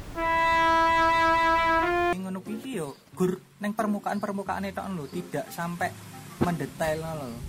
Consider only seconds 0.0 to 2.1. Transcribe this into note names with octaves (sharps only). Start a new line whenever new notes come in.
E4
F4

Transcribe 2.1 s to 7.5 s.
ngono kuwi yo gur neng permukaan permukaan itu lho tidak sampai mendetail lho.